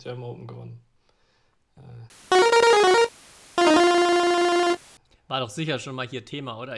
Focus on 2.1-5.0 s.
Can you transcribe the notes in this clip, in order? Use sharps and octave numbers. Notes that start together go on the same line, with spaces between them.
F#4
A#4
A#4
A#4
G#4
F#4
A#4
F4
D#4
F4